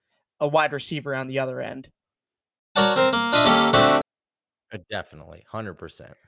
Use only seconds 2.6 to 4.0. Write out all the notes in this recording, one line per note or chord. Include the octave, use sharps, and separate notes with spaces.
F#4 A#4 C#5 D5 F#5 A5
C4 A#4 C5
A#3
D4 F4 D#5 E5
D#2 A#3 C#4 G4 A4
D3 A3 C4 F#4 G4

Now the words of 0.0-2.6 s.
a wide receiver on the other end.